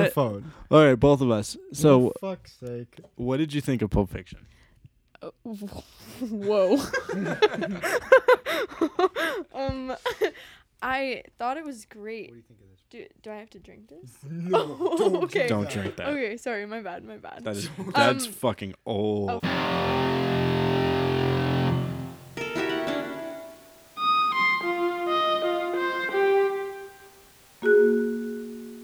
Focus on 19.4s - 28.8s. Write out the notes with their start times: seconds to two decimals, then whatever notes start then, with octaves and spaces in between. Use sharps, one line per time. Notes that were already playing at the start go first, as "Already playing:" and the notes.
19.44 F2 C3
22.37 A4 A#4
22.55 E4 F#4 G4 E5
22.69 F#5
22.87 C#4 D4
23.99 D#6
24.35 C6
24.64 F4
25.08 D#5
25.45 F4
25.77 C5
26.12 G4
27.62 A#3 F#4 G#4 F#6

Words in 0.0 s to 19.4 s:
microphone. All right, both of us. So, For fuck's sake. what did you think of Pulp Fiction? Uh, Whoa. um, I thought it was great. What do you think of this? Do, do I have to drink this? No, Oh, okay. Don't drink that. Okay, sorry, my bad, my bad. That is that's Um, fucking old.